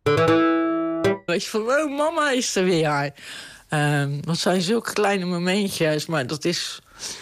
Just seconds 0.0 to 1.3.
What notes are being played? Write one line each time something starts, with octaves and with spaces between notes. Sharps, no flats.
D3
E3
E3
G3